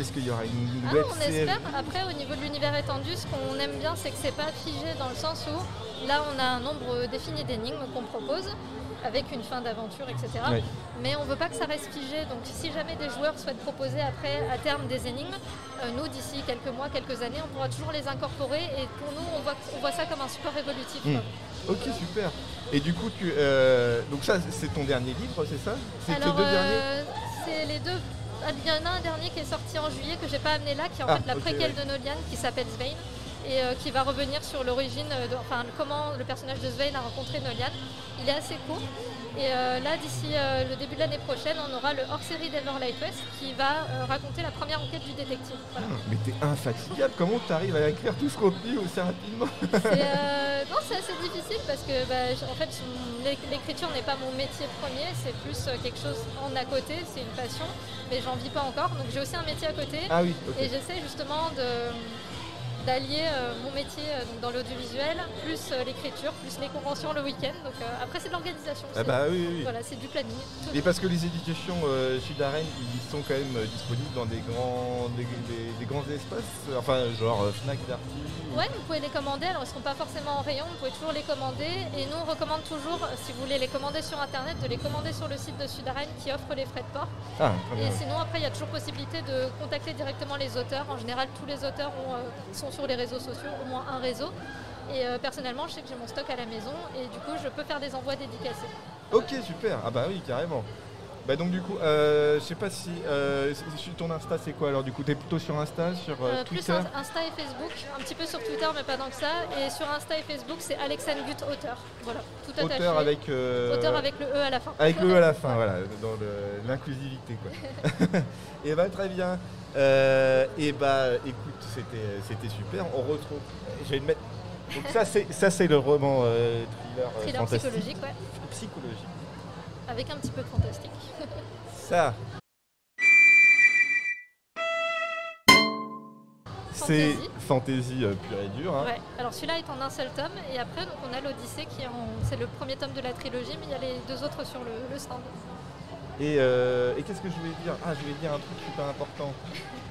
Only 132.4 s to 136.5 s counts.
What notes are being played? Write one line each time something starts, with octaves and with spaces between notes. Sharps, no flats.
B6 D7
E5
C6